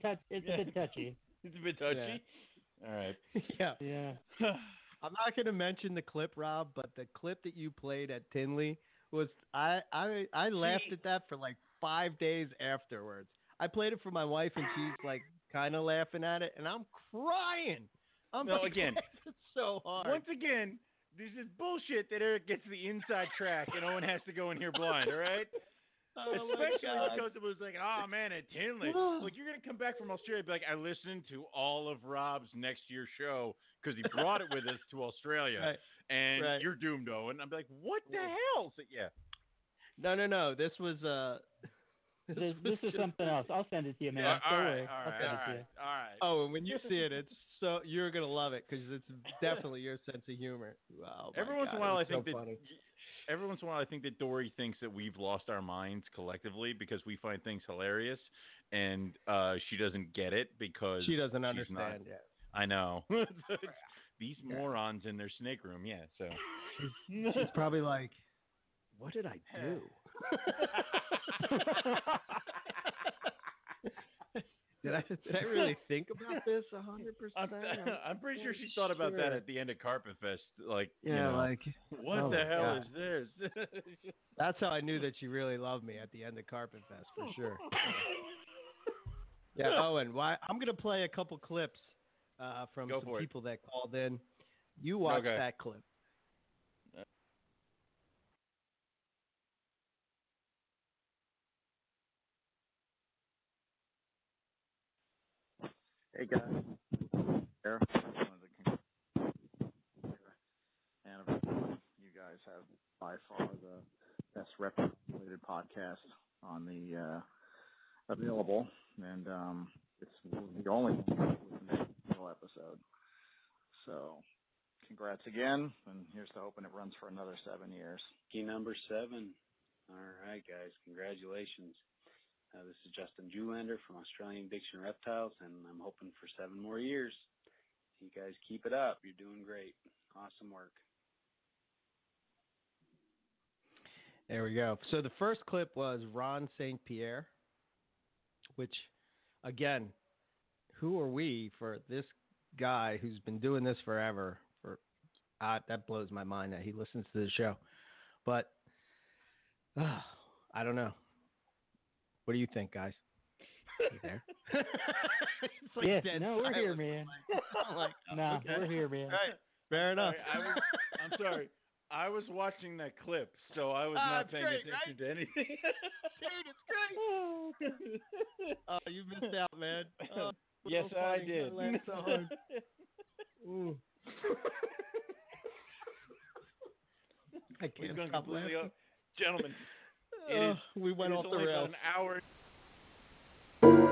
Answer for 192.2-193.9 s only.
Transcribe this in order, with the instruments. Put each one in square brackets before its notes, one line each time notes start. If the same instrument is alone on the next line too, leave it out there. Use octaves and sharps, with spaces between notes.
[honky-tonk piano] G1 A#4 B5 [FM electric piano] A#3 E4 F4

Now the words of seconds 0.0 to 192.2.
touch. It's a bit touchy. It's a bit touchy. All right. yeah. Yeah. I'm not going to mention the clip, Rob, but the clip that you played at Tinley was I I I laughed at that for like five days afterwards. I played it for my wife, and she's like kind of laughing at it, and I'm crying. I'm No, like, again, it's so hard. Once again, this is bullshit that Eric gets the inside track and Owen has to go in here blind, all right? Oh, my Especially because it was like, oh man, at Tinley. like you're gonna come back from Australia, and be like, I listened to all of Rob's next year's show because he brought it with us to Australia, Right. and Right. you're doomed, Owen. I'm like, what the hell? So, yeah. No, no, no. This was uh. This, this is something else. I'll send it to you, man. Yeah, all Don't right, worry. all I'll right, send all it to right, you. all right. Oh, and when you see it, it's so you're gonna love it because it's definitely your sense of humor. Wow. Every my once in a while, I it's think so that funny. Every once in a while, I think that Dory thinks that we've lost our minds collectively because we find things hilarious, and uh, she doesn't get it because she doesn't understand Not, yet. I know these morons in their snake room. Yeah, so She's probably like, "What did I do?" did I did I really think about this a hundred I'm, percent? I'm pretty sure she thought about that at the end of Carpet Fest. Like, you Yeah, know, like what oh the hell God. is this? That's how I knew that she really loved me at the end of Carpet Fest for sure. Yeah, Owen, why I'm gonna play a couple clips uh, from Go some people that called in. You watch Okay. that clip. Hey guys, you guys have by far the best rep-related podcast on the uh, available, and um, it's the only single episode. So, congrats again, and here's to hoping it runs for another seven years. Key number seven. All right, guys. Congratulations. Uh, this is Justin Julander from Australian Diction Reptiles, and I'm hoping for seven more years. You guys keep it up. You're doing great. Awesome work. There we go. So the first clip was Ron St. Pierre, which, again, who are we for this guy who's been doing this forever? For uh, that blows my mind that he listens to the show, but uh, I don't know. What do you think, guys? You there? It's like yeah, dead no, we're here, man. I'm like, no, okay. we're here, man. Right. Fair enough. Sorry, I was, I'm sorry. I was watching that clip, so I was Ah, not paying great, attention right? to anything. Dude, it's great. oh, you missed out, man. Oh, yes, so I did. laughed so hard. Ooh. I We've can't gone stop completely laughing. off. Gentlemen, is, we went off the rails. an hour